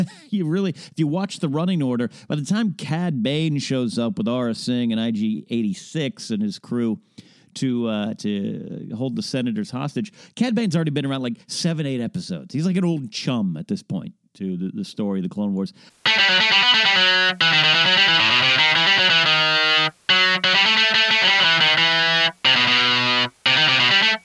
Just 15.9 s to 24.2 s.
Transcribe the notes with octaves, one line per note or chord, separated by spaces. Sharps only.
A3
G3
F#3
A3
G3
B3
A3
G3
F#3
E3
D#3
D#3
E3
F#3
G3
E3
A2
B2
C3
D#3
E3
G3
F#3
E3
D#3
F#3
F#3
G3
A3
A3
A3
A3
F#3
G3
F#3
E3
D#3
E3
C3
B2
B2
C3
D#3
C3
B2
G3
A3